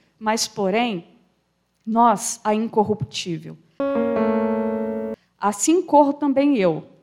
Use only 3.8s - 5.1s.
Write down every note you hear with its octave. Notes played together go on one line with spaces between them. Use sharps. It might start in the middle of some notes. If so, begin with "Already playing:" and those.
Already playing: C#4
A#3
A3